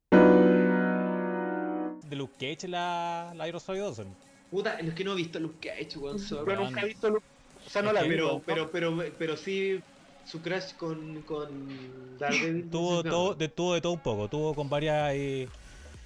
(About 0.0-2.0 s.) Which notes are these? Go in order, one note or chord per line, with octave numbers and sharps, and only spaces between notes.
F#3 B3 D4 D#4 F4 B4